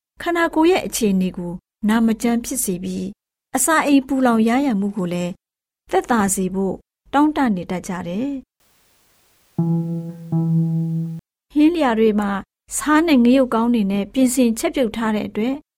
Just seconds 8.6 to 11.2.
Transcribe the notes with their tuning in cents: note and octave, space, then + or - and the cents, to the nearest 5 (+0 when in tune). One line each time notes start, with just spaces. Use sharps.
E3 +20
E3 -15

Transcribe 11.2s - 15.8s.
ဟင်းလျာတွေမှာစားနဲ့ငရုတ်ကောင်းတွေနဲ့ပြင်ဆင်ချက်ပြုတ်ထားတဲ့အတွက်